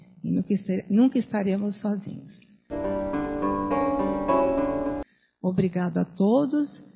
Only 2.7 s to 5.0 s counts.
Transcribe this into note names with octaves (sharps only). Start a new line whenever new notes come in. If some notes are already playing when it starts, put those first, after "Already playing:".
Already playing: G2 A#3 D4 E4
G3
D3
G2
A#3 C#4
G3
F#3 C#4 E4
D3
D3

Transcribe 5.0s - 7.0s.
Obrigado a todos.